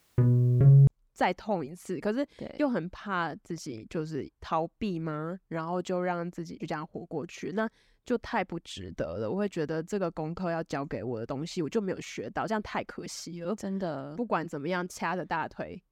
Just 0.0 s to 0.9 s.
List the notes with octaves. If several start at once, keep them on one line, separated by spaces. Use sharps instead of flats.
B2
C#3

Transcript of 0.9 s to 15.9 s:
再痛一次，可是又很怕自己就是逃避吗？然后就让自己就这样活过去，那就太不值得了。我会觉得这个功课要教给我的东西，我就没有学到，这样太可惜了。真的，不管怎么样，掐着大腿。